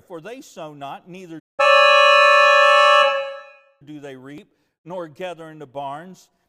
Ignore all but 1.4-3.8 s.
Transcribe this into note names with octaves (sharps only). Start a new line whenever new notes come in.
C#5 D5 G#5 E6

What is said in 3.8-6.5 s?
do they reap, nor gather into barns,